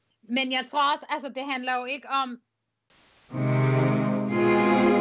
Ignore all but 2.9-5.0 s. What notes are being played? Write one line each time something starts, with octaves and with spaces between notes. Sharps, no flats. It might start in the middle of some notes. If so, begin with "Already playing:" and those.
C3 D#3 G#3
B2 G#3 C4 F4 G#4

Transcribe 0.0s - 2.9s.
men jeg tror også, altså det handler jo ikke om,